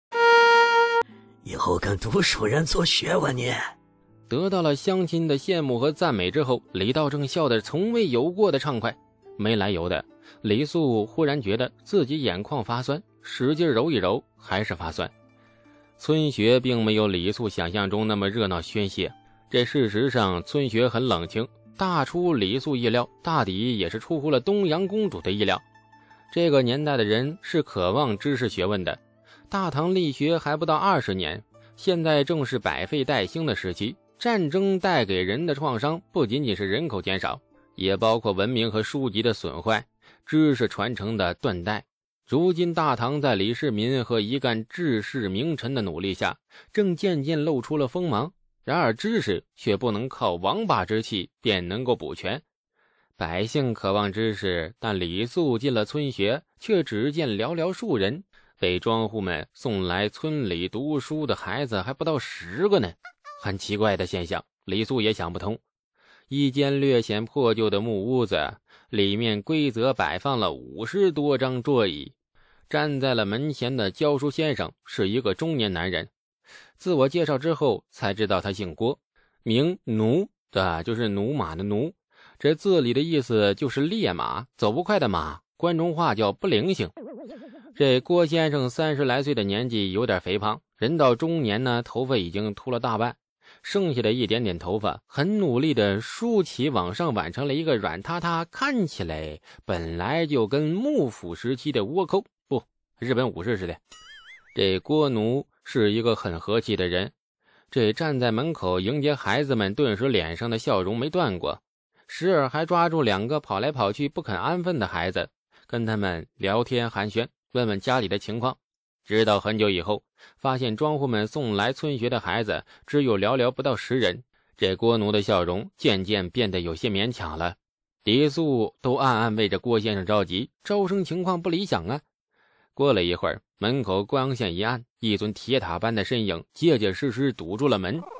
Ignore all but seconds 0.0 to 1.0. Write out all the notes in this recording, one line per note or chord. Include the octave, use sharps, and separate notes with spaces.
A#4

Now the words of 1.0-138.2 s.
以后跟读书人做学问呢。得到了乡亲的羡慕和赞美之后，李道正笑得从未有过的畅快。没来由的，李素忽然觉得自己眼眶发酸，使劲揉一揉，还是发酸。村学并没有李素想象中那么热闹喧嚣，这事实上村学很冷清。大出李素意料，大抵也是出乎了东阳公主的意料。这个年代的人是渴望知识学问的。大唐立学还不到二十年，现在正是百废待兴的时期。战争带给人的创伤不仅仅是人口减少，也包括文明和书籍的损坏、知识传承的断代。如今，大唐在李世民和一干治世名臣的努力下，正渐渐露出了锋芒。然而，知识却不能靠王霸之气便能够补全。百姓渴望知识，但李素进了村学，却只见寥寥数人。被庄户们送来村里读书的孩子还不到十个呢。很奇怪的现象，李素也想不通。一间略显破旧的木屋子，里面规则摆放了五十多张桌椅。站在了门前的教书先生是一个中年男人。自我介绍之后，才知道他姓郭，名奴，的就是奴马的奴。这字里的意思就是烈马，走不快的马。关中话叫不灵性。这郭先生三十来岁的年纪，有点肥胖，人到中年呢，头发已经秃了大半，剩下的一点点头发，很努力的梳起往上挽成了一个软塌塌，看起来本来就跟幕府时期的倭寇。日本武士似的，这郭奴是一个很和气的人。这站在门口迎接孩子们，顿时脸上的笑容没断过，时而还抓住两个跑来跑去不肯安分的孩子，跟他们聊天寒暄，问问家里的情况。直到很久以后，发现庄户们送来村学的孩子只有寥寥不到十人，这郭奴的笑容渐渐变得有些勉强了。李素都暗暗为着郭先生着急，招生情况不理想啊。过了一会儿，门口光线一暗，一尊铁塔般的身影结结实实堵住了门。